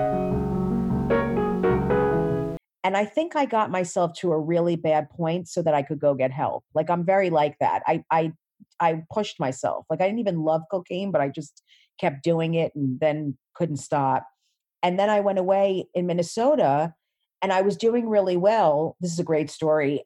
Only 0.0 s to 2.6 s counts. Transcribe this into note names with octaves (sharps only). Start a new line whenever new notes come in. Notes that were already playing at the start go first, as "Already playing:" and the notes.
Already playing: C#3 D#5 F#5
F#3
C#2
F#3
A#3
C#2
A#3 A#4 C#5
F#3
G#4
F#3
F#4 A#4
C#2
C#3 G#4 B4
E3
C#3